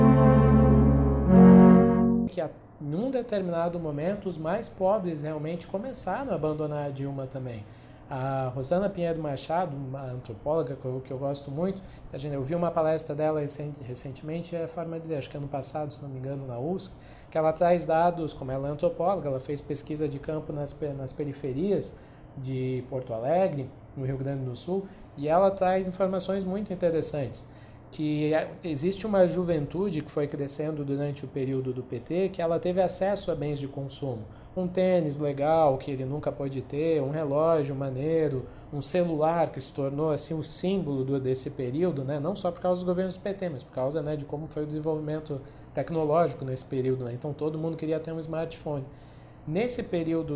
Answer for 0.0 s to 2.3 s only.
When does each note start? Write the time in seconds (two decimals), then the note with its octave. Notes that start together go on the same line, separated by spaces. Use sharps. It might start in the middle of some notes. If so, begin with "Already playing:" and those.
Already playing: C#2 C#3 A3 C4
1.30 F#3 A#3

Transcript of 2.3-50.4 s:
que a, num determinado momento os mais pobres realmente começaram a abandonar a Dilma também. A Rosana Pinheiro Machado, uma antropóloga que eu, que eu gosto muito, a gente, eu vi uma palestra dela recentemente, é a forma de dizer, acho que ano passado, se não me engano, na USC, que ela traz dados, como ela é antropóloga, ela fez pesquisa de campo nas, nas periferias de Porto Alegre, no Rio Grande do Sul, e ela traz informações muito interessantes que é, existe uma juventude que foi crescendo durante o período do PT que ela teve acesso a bens de consumo. Um tênis legal que ele nunca pôde ter, um relógio maneiro, um celular que se tornou assim o símbolo do, desse período, né? não só por causa dos governos do PT, mas por causa né, de como foi o desenvolvimento tecnológico nesse período. Né? Então todo mundo queria ter um smartphone. Nesse período